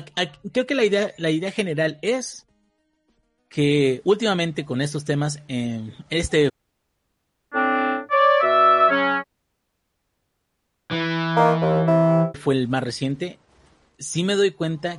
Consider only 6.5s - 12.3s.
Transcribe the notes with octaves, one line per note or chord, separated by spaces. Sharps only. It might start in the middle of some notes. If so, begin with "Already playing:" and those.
A2 C4 D4
C#5 D5
B2 D5 E5
C#3 F#3 C#4
E3
D#3 A#3
D#2
C3 E4